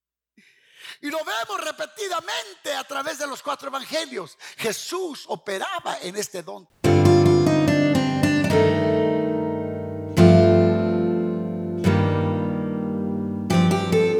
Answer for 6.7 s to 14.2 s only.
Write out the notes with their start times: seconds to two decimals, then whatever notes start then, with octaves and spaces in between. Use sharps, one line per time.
6.84 G2 D3 G3 C4 F4
7.05 F4
7.26 F4
7.46 D#4
7.68 D4
7.95 C4
8.23 D4
8.44 D4
8.50 G2 D#3 A3 D#4
10.17 G2 F3 A3 C4 F4
11.84 G2 D#3 G3 A#3
13.50 G2 F3 C4 G4
13.71 G4
13.92 A4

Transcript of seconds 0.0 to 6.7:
Y lo vemos repetidamente a través de los cuatro evangelios. Jesús operaba en este don